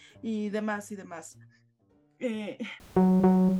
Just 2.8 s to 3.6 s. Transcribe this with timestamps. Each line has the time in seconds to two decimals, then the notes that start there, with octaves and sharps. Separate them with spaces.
2.96 F#3
3.24 F#3